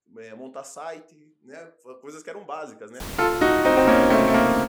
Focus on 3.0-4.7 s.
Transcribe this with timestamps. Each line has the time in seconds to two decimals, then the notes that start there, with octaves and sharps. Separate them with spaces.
3.18 F4 A4
3.41 D#4 F#4
3.65 C4 D#4
3.77 C4
3.87 A#3 C#4
4.10 A3 C4
4.28 A3
4.34 A#3